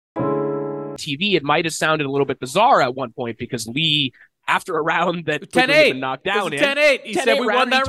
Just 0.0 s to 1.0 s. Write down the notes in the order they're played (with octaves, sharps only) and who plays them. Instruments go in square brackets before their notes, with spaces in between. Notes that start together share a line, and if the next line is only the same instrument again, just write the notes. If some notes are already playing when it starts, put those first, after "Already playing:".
[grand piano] D3 A3 C#4 E4 [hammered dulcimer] G#3